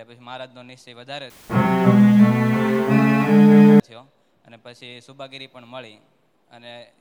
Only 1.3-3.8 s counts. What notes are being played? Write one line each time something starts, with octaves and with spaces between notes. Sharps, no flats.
C3 F#3
B2 G#3
B2 A3
C3
C#3 A3
D3 G#3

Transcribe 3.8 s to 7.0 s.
થયો અને પછી સુબાગીરી પણ મળી. અને